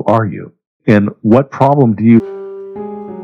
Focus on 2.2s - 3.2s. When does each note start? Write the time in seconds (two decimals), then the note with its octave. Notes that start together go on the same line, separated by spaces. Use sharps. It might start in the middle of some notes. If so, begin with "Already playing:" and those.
Already playing: G3 G4
2.76 G#3 G#4
3.08 F#3